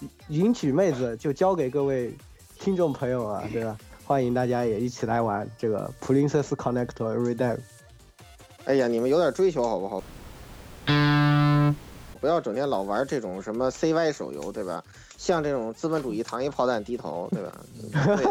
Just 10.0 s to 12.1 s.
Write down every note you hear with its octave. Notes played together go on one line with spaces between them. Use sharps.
D3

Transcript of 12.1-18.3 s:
不要整天老玩这种什么 CY 手游，对吧？向这种资本主义糖衣炮弹低头，对吧？